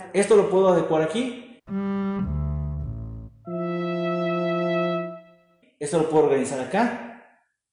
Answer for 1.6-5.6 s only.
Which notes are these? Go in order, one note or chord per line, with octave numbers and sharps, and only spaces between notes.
G3
D2
A1
F3 E4 E5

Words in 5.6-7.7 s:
esto lo puedo organizar acá.